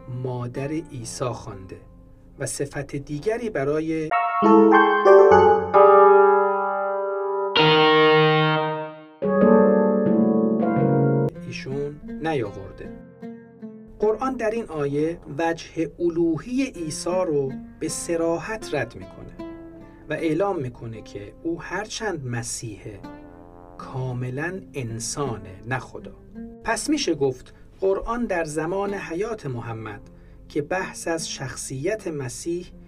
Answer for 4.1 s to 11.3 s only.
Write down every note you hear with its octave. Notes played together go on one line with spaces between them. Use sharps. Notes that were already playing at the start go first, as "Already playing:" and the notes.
F5 A#5 C#6 E6
G#3 E4 A4
G#4 G5 A5 C6 C#6 G6
F#4 G4 C5 D5 G5 A5
A4
F#2 G#4 A4 F#6 C#7
G3 G#4
D#4 A#4
G3 G#4 C#5
F#3 A#3 D4 A4 C5 D5
D3 F#3 A3 E4 F#4
E4 B4 C5 F5
C#3 F#3 A#4